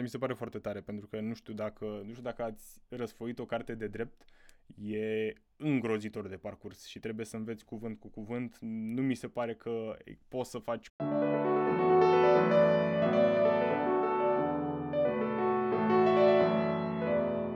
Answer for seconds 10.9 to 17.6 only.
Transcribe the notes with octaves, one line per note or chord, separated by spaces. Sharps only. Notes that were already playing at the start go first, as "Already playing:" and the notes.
D2 D3 A3 E5
D5
B4
A4
F#4
A4
F#2 E3 B3 A4
F#4
F#4
A4
B4
D5
F#2 E3 A3 B4
D5
D5
A2 F#3 B3 E5
D5
E5
D5
A4
B4
D2 D3 B3 A4
F#4
A4
D5
E2 D3 B3
D5
B2 A3 B4
A4
F#4
A2 E3 A3 A4
F#4
E5
D5
E5
F#2 E3 A3
B4
E2 B2 A3 D5